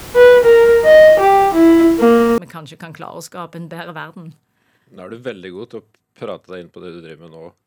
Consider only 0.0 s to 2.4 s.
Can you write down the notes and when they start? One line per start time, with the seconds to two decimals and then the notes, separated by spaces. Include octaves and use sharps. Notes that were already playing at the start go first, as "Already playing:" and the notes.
0.16 B4
0.44 A#4
0.85 D#5
1.20 G4
1.54 E4
2.00 A#3